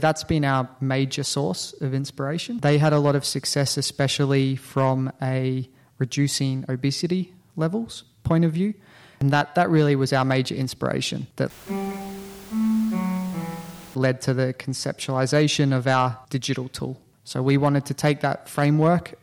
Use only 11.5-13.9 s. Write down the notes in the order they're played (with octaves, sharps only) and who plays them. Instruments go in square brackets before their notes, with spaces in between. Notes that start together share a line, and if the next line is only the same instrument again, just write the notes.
[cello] G3
A3
F#3
E3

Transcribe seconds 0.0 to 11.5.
that's been our major source of inspiration. They had a lot of success, especially from a reducing obesity levels point of view. And that, that really was our major inspiration that